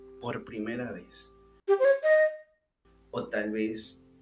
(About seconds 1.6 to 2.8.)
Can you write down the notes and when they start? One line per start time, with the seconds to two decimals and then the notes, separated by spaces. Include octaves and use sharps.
1.68 G4
1.79 C5
1.85 C#5
2.03 D#5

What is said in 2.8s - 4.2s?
o tal vez